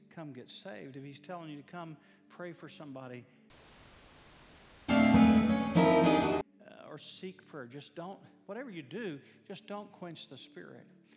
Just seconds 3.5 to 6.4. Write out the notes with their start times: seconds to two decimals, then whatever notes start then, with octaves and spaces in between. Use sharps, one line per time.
4.88 B2 A3 C4 D4 E5 F5
5.14 G#3 A3 B4
5.49 C#4
5.75 F3 C4 D#4 E4 A#4
6.03 D4 D#4 G4 G#4 D#5
6.22 F#4